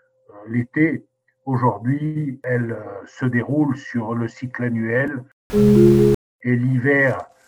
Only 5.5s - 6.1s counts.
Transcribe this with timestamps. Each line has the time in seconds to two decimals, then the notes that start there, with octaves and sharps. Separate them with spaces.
5.53 C3 G#3 G#4
5.76 F4
5.98 G#4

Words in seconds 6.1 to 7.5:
et l'hiver,